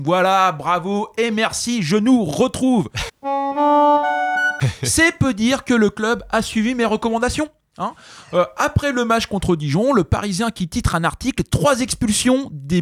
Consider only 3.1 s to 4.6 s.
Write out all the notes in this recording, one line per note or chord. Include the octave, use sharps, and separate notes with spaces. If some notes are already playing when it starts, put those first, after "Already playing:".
C#4
D4
F#5
F#6